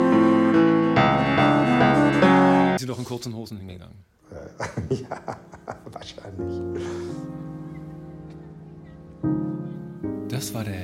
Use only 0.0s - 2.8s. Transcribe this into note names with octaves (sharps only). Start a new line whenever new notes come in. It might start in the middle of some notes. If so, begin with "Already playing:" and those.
Already playing: A2 F3 C4
A2
E3 C#4
C4
C#2
C#4
C4
C#4
C#2 D4
B3
C#2
D4
D4
F#3 C#4